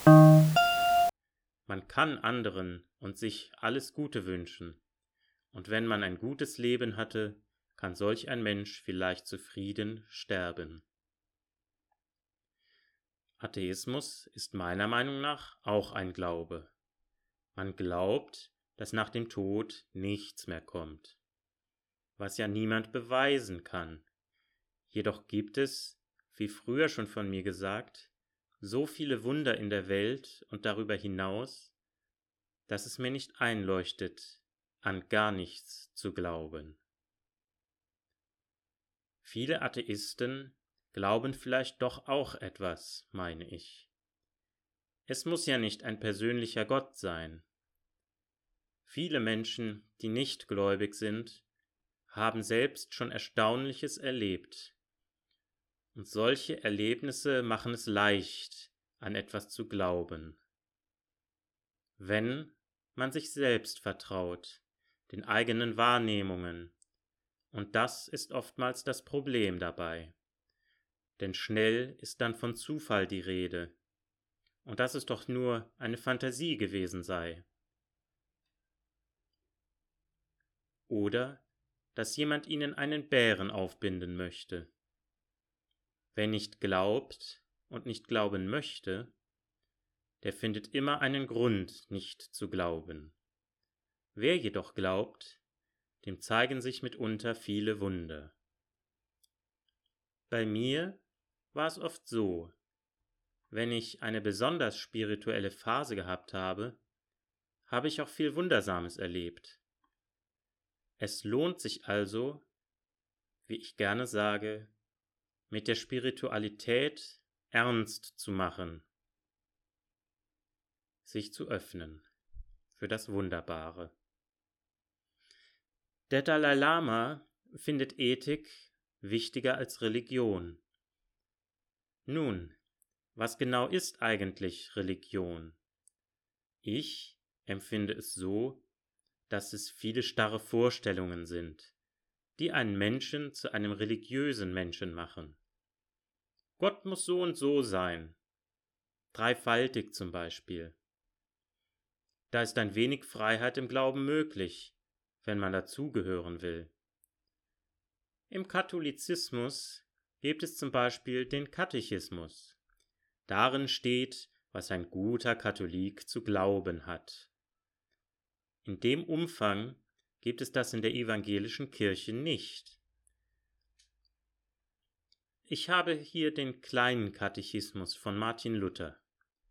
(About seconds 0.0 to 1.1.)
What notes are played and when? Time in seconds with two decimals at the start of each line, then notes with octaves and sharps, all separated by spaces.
0.07 D#3
0.56 F5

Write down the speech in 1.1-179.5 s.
Man kann anderen und sich alles Gute wünschen, und wenn man ein gutes Leben hatte, kann solch ein Mensch vielleicht zufrieden sterben. Atheismus ist meiner Meinung nach auch ein Glaube. Man glaubt, dass nach dem Tod nichts mehr kommt, was ja niemand beweisen kann. Jedoch gibt es, wie früher schon von mir gesagt, so viele Wunder in der Welt und darüber hinaus, dass es mir nicht einleuchtet, an gar nichts zu glauben. Viele Atheisten glauben vielleicht doch auch etwas, meine ich. Es muss ja nicht ein persönlicher Gott sein. Viele Menschen, die nicht gläubig sind, haben selbst schon Erstaunliches erlebt. Und solche Erlebnisse machen es leicht, an etwas zu glauben. Wenn man sich selbst vertraut, den eigenen Wahrnehmungen, und das ist oftmals das Problem dabei denn schnell ist dann von Zufall die Rede, und dass es doch nur eine Fantasie gewesen sei. Oder dass jemand ihnen einen Bären aufbinden möchte. Wer nicht glaubt und nicht glauben möchte, der findet immer einen Grund, nicht zu glauben. Wer jedoch glaubt, dem zeigen sich mitunter viele Wunder. Bei mir war es oft so, wenn ich eine besonders spirituelle Phase gehabt habe, habe ich auch viel Wundersames erlebt. Es lohnt sich also, wie ich gerne sage, mit der Spiritualität ernst zu machen, sich zu öffnen für das Wunderbare. Der Dalai Lama findet Ethik wichtiger als Religion. Nun, was genau ist eigentlich Religion? Ich empfinde es so, dass es viele starre Vorstellungen sind, die einen Menschen zu einem religiösen Menschen machen. Gott muss so und so sein, dreifaltig zum Beispiel. Da ist ein wenig Freiheit im Glauben möglich, wenn man dazugehören will. Im Katholizismus gibt es zum Beispiel den Katechismus. Darin steht, was ein guter Katholik zu glauben hat. In dem Umfang gibt es das in der evangelischen Kirche nicht. Ich habe hier den kleinen Katechismus von Martin Luther.